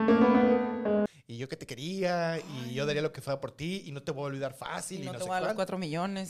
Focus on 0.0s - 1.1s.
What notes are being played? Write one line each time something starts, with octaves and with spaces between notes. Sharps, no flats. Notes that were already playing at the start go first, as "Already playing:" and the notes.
Already playing: A3
A#3
B3
B3
G#3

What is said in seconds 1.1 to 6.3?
Y yo que te quería, y yo daría lo que fuera por ti, y no te voy a olvidar fácil. Y Y, no no te voy a dar los cuatro millones.